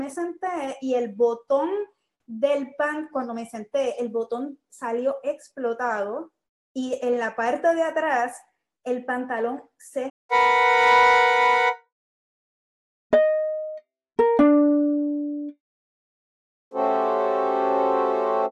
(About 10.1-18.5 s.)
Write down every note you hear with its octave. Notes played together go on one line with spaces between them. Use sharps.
A#4 B4 F#5 B5
D#5
A#4
D4
A3 C#4 F#4 G4 A4 C5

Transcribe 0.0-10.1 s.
me senté y el botón del pan, cuando me senté, el botón salió explotado y en la parte de atrás el pantalón se